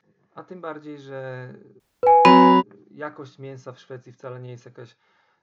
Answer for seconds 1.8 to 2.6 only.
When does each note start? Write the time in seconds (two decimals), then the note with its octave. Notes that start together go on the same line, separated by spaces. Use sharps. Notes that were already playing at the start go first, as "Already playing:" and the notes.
2.03 B4 G#5
2.25 F#3 C4 B5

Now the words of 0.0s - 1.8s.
A tym bardziej, że